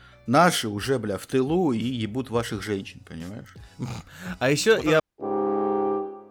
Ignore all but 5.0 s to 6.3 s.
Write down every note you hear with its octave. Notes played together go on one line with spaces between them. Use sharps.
C#2 G#2 G4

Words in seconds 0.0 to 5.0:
Наши уже, бля, в тылу и ебут ваших женщин, понимаешь? А еще Вот я...